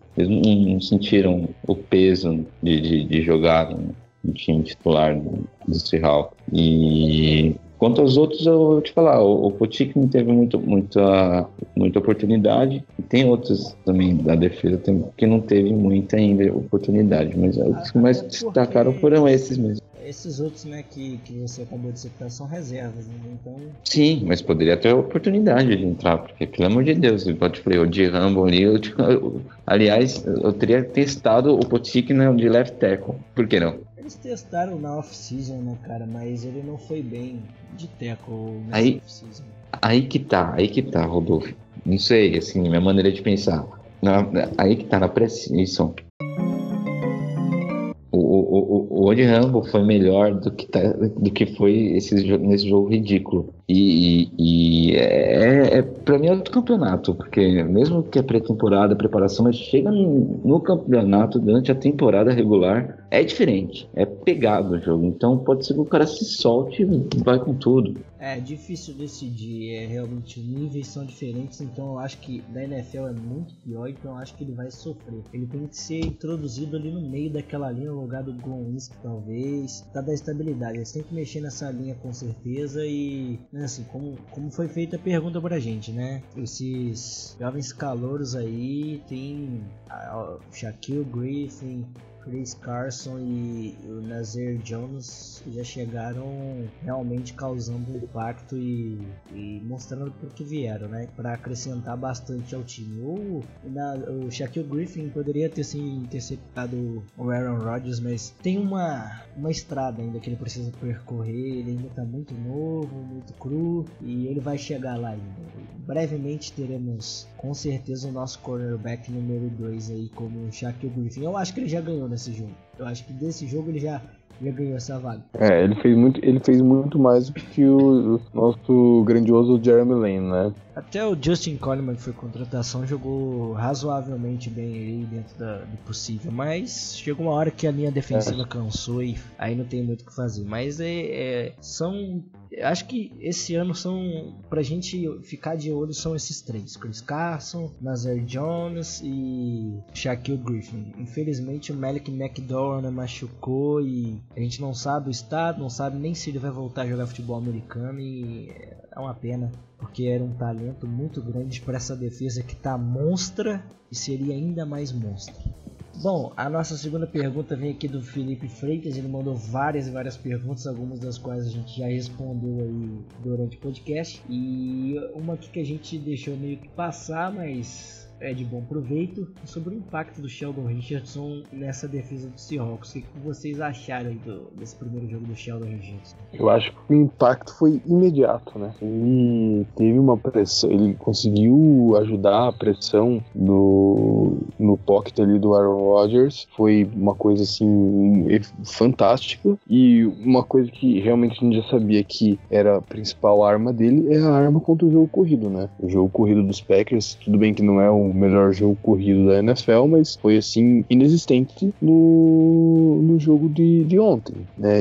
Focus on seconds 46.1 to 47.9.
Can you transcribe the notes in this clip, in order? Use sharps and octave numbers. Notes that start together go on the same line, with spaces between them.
D3 C#5
F3 G#3 C4
D3
F3 G#3 C4
D3 C5
F3 G#3 C4 B4
D3
F3 G#3 C4
F3 C5
C#5
A#3 D4 D5